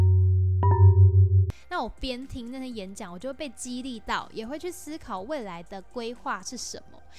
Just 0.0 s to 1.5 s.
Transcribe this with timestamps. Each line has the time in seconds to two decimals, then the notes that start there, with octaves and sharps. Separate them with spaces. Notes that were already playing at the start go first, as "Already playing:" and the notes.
Already playing: F#2
0.63 G2
0.71 F#2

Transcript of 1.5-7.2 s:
那我边听那些演讲，我就会被激励到，也会去思考未来的规划是什么。